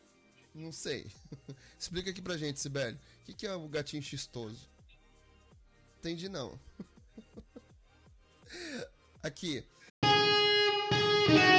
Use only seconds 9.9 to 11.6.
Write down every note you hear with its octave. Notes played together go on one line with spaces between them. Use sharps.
G#4
G#4
D#4
F#4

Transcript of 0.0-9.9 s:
Não sei. Explica aqui pra gente, Sibeli. O que, que é o gatinho xistoso? Entendi não. aqui.